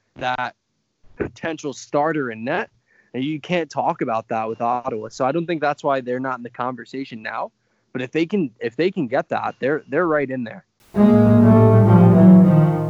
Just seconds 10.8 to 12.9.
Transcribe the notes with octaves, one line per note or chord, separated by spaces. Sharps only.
A#1 A2 G#3 A#3
G3 A3
F3 G3
E3 F#3
D#3 F3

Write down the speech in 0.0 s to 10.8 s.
that potential starter in net and you can't talk about that with Ottawa. So I don't think that's why they're not in the conversation now. But if they can if they can get that, they're they're right in there.